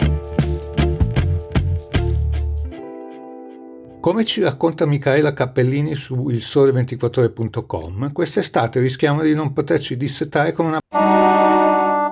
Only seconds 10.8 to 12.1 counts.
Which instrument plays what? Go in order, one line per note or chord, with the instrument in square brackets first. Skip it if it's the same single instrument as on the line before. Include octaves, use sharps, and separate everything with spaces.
[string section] G3 D#4 F#4 [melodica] D4